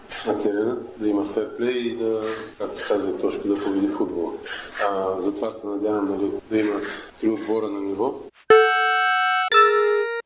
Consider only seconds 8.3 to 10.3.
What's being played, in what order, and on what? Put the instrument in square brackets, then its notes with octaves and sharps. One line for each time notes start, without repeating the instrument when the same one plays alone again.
[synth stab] A4 [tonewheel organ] F#5 E6 [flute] G6
[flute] G#4 [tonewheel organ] A#4 [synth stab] E6 A6